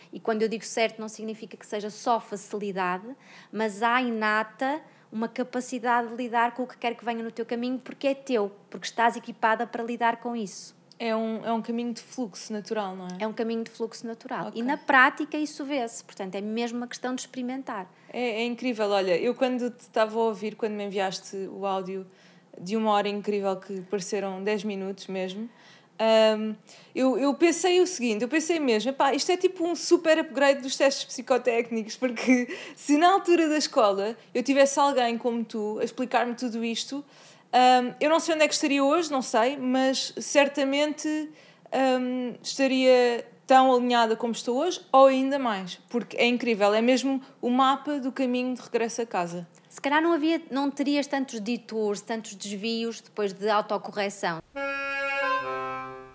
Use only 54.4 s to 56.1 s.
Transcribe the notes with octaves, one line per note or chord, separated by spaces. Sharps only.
C#4
C5
C3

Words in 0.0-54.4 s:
E quando eu digo certo, não significa que seja só facilidade, mas há inata uma capacidade de lidar com o que quer que venha no teu caminho, porque é teu, porque estás equipada para lidar com isso. É um, é um caminho de fluxo natural, não é? É um caminho de fluxo natural. Ok. E na prática isso vê-se, portanto é mesmo uma questão de experimentar. É, é incrível. Olha, eu quando te estava a ouvir, quando me enviaste o áudio de uma hora incrível que pareceram 10 minutos mesmo, hum, eu, eu pensei o seguinte, eu pensei mesmo, epá, isto é tipo um super upgrade dos testes psicotécnicos, porque se na altura da escola eu tivesse alguém como tu a explicar-me tudo isto, hum, eu não sei onde é que estaria hoje, não sei, mas certamente hum, estaria tão alinhada como estou hoje, ou ainda mais, porque é incrível, é mesmo o mapa do caminho de regresso a casa. Se calhar não havia, não terias tantos detours, tantos desvios depois de autocorreção.